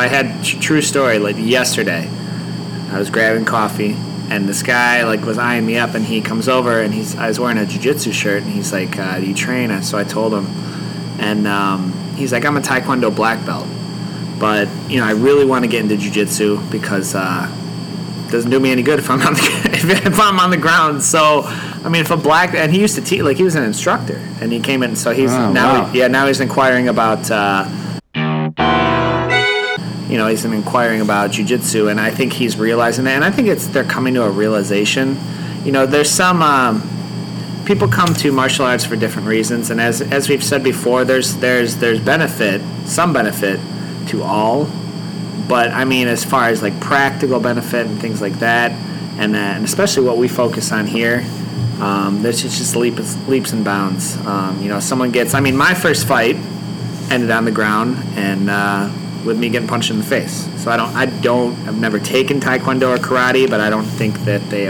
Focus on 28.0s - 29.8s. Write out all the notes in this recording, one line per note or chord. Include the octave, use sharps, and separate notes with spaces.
D#2
D#2 B2 F3 E4 B4 F#5 C6
G#4 B4 F#5 B6 E7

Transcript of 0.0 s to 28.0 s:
I had tr- true story like yesterday. I was grabbing coffee, and this guy like was eyeing me up, and he comes over, and he's I was wearing a jujitsu shirt, and he's like, uh, "Do you train?" And so I told him, and um, he's like, "I'm a Taekwondo black belt." But you know, I really want to get into jujitsu because uh, doesn't do me any good if I'm on the if I'm on the ground. So, I mean, if a black and he used to teach like he was an instructor, and he came in. So he's Oh, now wow. yeah now he's inquiring about uh,